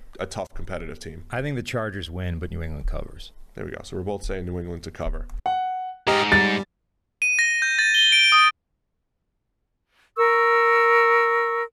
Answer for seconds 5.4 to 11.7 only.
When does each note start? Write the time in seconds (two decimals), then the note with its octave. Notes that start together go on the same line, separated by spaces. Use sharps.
5.46 F#5
6.07 D#2 G#2 G4 D#5 A#5 F6
6.32 G3 A6
7.22 D#7
7.39 A#6
7.62 G6
7.79 A6
7.94 G7
8.12 D7
8.32 D#6
10.17 A#4 C#6 E6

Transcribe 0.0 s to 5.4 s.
a tough competitive team. I think the Chargers win, but New England covers. There we go. So we're both saying New England to cover.